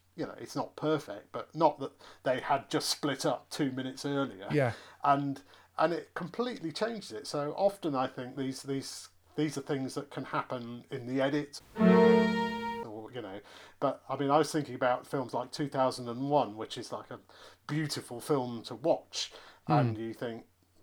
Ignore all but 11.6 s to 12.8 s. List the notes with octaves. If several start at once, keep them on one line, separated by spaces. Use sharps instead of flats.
A2 F#3 A3 A#4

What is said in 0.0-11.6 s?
you know, it's not perfect, but not that they had just split up two minutes earlier. Yeah. And and it completely changed it. So often I think these these these are things that can happen in the edit